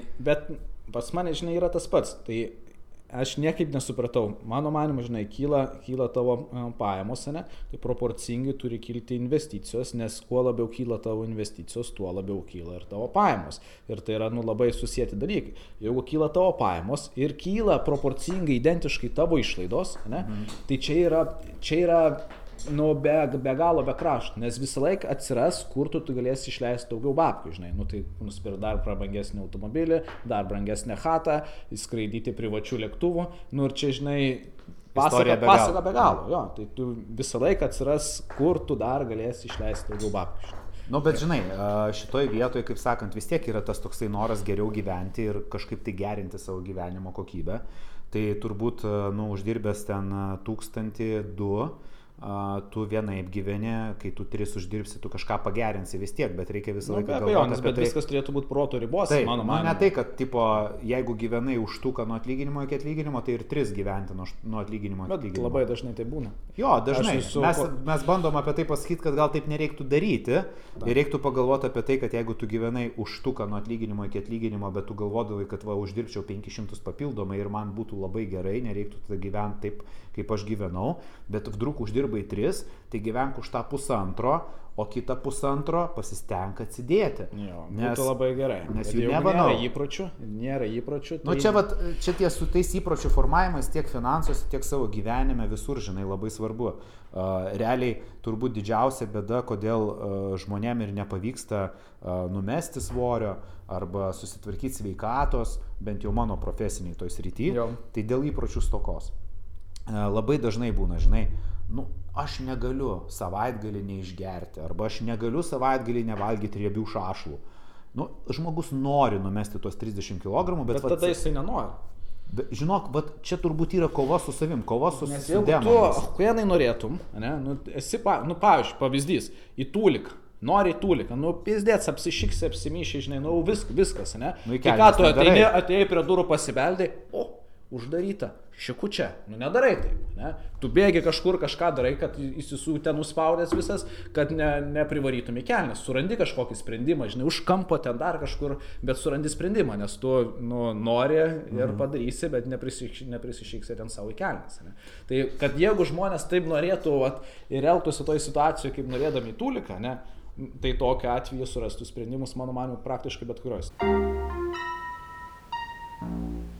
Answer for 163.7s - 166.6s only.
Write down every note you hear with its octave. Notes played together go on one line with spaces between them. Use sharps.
C#2 G4 F5 A#5
F4
B5 E6 A#6
A#5
A#1